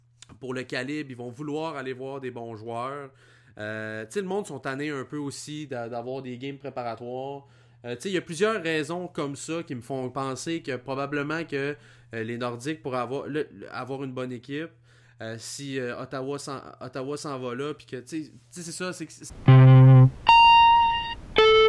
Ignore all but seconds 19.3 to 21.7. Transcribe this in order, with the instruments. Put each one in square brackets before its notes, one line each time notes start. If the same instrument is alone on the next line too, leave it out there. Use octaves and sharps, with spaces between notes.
[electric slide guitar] C3
A#5
A4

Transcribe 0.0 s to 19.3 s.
pour le calibre, ils vont vouloir aller voir des bons joueurs. Euh, le monde sont tannés un peu aussi d'avoir des games préparatoires. Euh, il y a plusieurs raisons comme ça qui me font penser que probablement que euh, les Nordiques pourraient avoir, avoir une bonne équipe. Si Ottawa s'en va là, puis